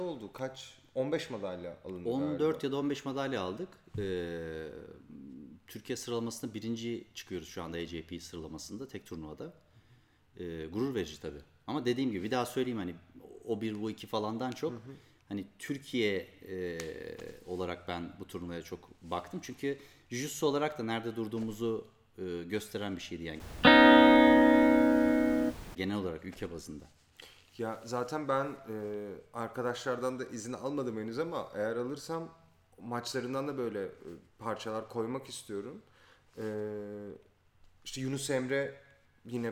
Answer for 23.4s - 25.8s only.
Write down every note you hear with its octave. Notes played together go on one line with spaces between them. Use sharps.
B3 C#4 D#4